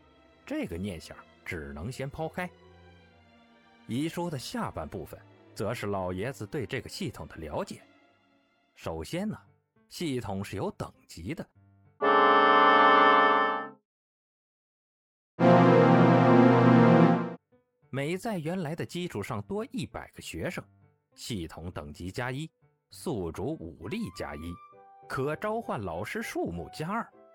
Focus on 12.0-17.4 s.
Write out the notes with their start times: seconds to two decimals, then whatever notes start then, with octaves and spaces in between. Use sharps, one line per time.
12.02 C#3 G#3 A#3 C4 D4 A4
15.38 B2 E3 F3 A#3 C4